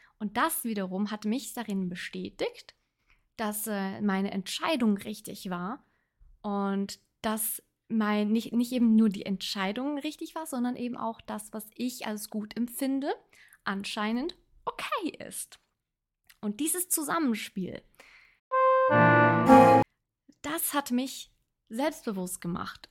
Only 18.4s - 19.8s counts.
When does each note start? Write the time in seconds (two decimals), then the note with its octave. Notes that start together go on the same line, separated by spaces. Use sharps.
18.53 C5
18.90 A#2 E3 D4
19.48 A2 F3 A#3 C4 G#5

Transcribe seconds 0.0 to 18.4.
Und das wiederum hat mich darin bestätigt, dass äh, meine Entscheidung richtig war und dass mein, nicht, nicht eben nur die Entscheidung richtig war, sondern eben auch das, was ich als gut empfinde, anscheinend okay ist. Und dieses Zusammenspiel,